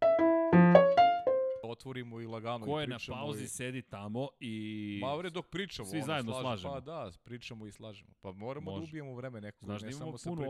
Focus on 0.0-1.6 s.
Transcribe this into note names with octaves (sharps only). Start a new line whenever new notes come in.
E5
E4
F3
C#5
F5
C5